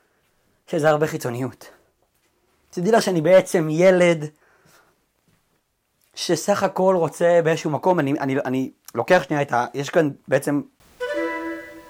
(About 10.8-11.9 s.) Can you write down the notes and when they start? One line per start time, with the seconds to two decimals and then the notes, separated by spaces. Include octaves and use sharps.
11.00 B4
11.08 D5
11.15 E4